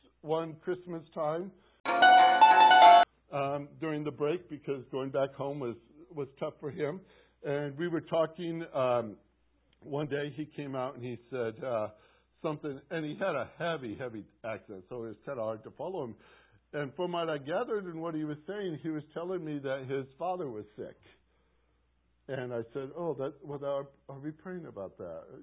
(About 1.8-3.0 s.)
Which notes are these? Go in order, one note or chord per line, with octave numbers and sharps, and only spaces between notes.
C#3 F3 A#3
F#5
C#3 F3 A#3
A5
C#3 F#3
A5
F#5
C#3 F#3 A3 F5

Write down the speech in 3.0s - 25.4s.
um, during the break because going back home was was tough for him. And we were talking. Um, one day he came out and he said uh, something, and he had a heavy, heavy accent, so it was kind of hard to follow him. And from what I gathered and what he was saying, he was telling me that his father was sick. And I said, "Oh, that well, are, are we praying about that?